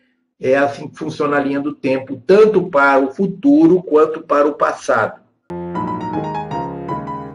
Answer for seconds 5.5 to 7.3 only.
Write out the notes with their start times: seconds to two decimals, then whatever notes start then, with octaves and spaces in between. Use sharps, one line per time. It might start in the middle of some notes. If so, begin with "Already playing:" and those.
Already playing: F2 F3
5.74 A#1 G#2 F#3 B5
5.87 B5
6.01 A#5
6.13 D#2 D#3 G#3 G#5
6.24 A#5
6.35 G#5
6.51 C#2 C#3 F3 A#5
6.88 D#2 C#3 G#3 B5
7.07 B5